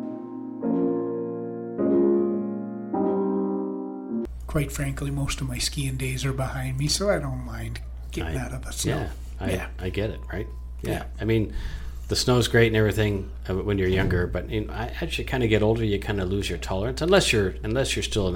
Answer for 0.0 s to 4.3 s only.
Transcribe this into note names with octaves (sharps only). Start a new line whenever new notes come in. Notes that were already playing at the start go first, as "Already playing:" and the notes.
Already playing: A#2 C4 D#4
A#2 F3 A#3 C#4 F4
A#2 G#3 C#4 F4
G3 C4 D#4
A#2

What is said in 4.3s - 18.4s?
quite frankly, most of my skiing days are behind me, so I don't mind getting I- out of the snow. Yeah, I, Yeah. I get it, right? Yeah. Yeah. I mean, the snow's great and everything uh, when you're younger, but you know, as you kind of get older, you kind of lose your tolerance unless you're unless you're still an